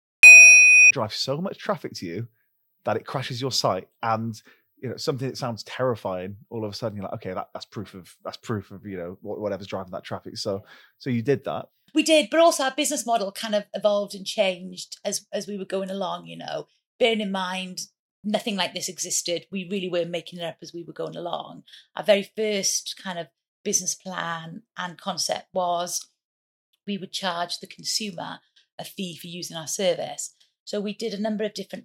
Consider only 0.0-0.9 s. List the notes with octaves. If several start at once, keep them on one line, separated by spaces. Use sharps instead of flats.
D#7